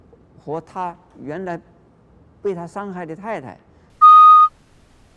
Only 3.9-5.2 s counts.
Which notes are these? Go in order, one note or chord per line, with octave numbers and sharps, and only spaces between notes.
D#6